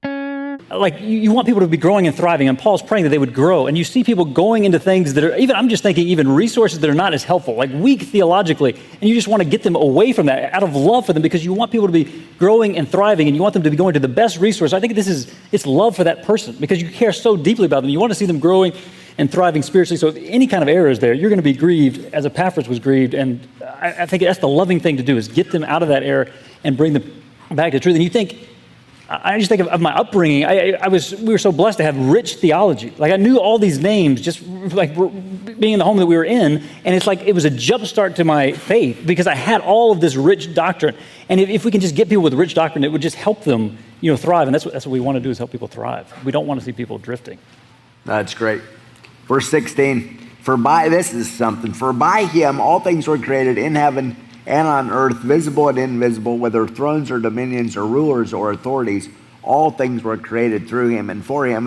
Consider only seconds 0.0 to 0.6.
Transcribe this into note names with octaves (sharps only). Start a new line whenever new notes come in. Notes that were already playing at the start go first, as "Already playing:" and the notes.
C#4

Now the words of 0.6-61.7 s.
like you, you, want people to be growing and thriving and paul's praying that they would grow. And you see people going into things that are even i'm just thinking even resources that are not as helpful like weak theologically and you just want to get them away from that out of love for them because you want people to be growing and thriving and you want them to be going to the best resource. I think this is it's love for that person because you care so deeply about them. You want to see them growing and thriving spiritually. So if any kind of error is there you're going to be grieved as epaphras was grieved. And I, I think that's the loving thing to do is get them out of that error and bring them back to truth. And you think I just think of, of my upbringing. I, I, was, we were so blessed to have rich theology. Like I knew all these names just like being in the home that we were in, and it's like it was a jumpstart to my faith because I had all of this rich doctrine. And if, if we can just get people with rich doctrine, it would just help them, you know, thrive. And that's what, that's what we want to do is help people thrive. We don't want to see people drifting. That's great. Verse 16. For by this is something. For by him all things were created in heaven and on earth, visible and invisible, whether thrones or dominions or rulers or authorities, all things were created through him and for him.